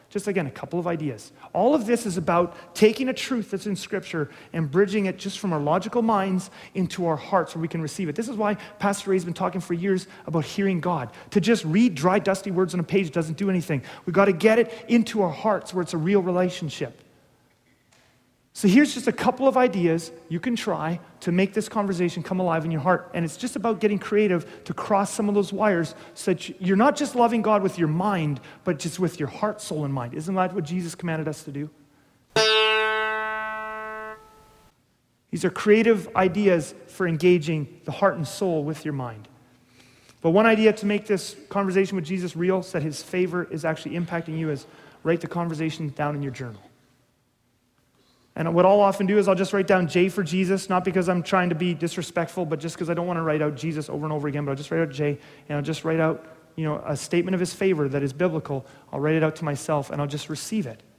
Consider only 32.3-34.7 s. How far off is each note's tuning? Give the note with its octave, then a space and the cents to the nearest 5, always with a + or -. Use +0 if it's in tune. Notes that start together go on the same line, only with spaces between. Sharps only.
A3 -20